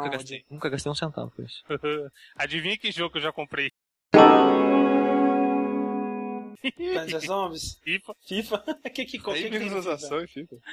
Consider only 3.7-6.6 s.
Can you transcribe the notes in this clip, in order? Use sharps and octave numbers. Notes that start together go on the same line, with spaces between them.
G#3 B3 C#4 D#4 F#4 G4 A4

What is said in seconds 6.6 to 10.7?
Plants vs Zombies, FIFA. FIFA. que que, FIFA? microtransação e fica.